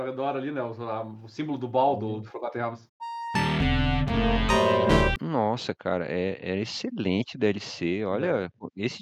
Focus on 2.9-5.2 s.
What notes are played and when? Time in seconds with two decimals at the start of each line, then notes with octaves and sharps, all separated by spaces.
3.01 A#5
3.35 D#2 G3 A5
3.60 E1 D3 C4 F#5
4.08 F1 A2 C#3 A#3
4.49 F#2 G3 A3 A#3 C5 A#5 D#6
4.89 D#1 D3 E3 A3 G4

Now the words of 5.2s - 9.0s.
Nossa, cara, é, é excelente DLC. Olha, é. esse